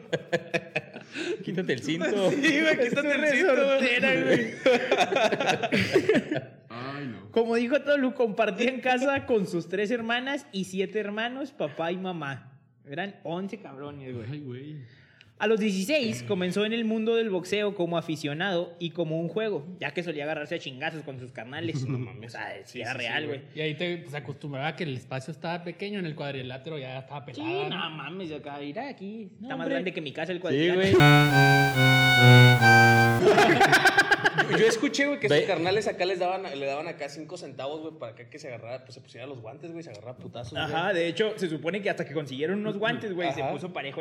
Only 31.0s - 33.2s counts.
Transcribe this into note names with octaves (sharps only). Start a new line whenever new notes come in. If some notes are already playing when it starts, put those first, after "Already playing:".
Already playing: D3 F#5
C#3 G5
C3 F#5
B2
A#2 G5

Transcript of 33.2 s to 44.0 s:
güey. Yo escuché, güey, que sus carnales acá les daban, le daban acá 5 centavos, güey, para acá que se agarrara, pues se pusiera los guantes, güey, se agarrara putazos. Ajá, de hecho, se supone que hasta que consiguieron unos guantes, güey, se puso parejo